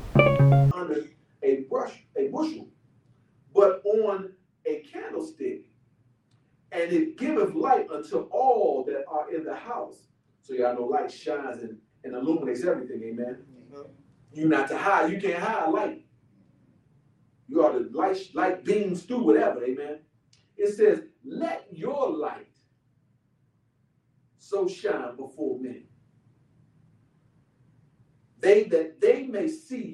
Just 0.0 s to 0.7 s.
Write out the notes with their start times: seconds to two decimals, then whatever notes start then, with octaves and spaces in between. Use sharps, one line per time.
0.15 C#2 D5
0.26 C#5
0.39 C#3
0.52 F5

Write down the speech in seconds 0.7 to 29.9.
under a brush, a bushel, but on a candlestick, and it giveth light unto all that are in the house. So y'all know light shines and, and illuminates everything, amen. You not to hide, you can't hide light. You are the light, light beams through whatever, amen. It says, let your light so shine before men. They that they may see